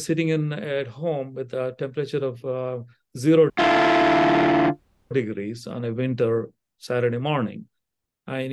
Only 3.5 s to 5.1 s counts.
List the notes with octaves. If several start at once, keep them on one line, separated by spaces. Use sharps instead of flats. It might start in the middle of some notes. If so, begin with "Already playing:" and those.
D3 E4 F4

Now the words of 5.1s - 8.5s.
degrees on a winter Saturday morning and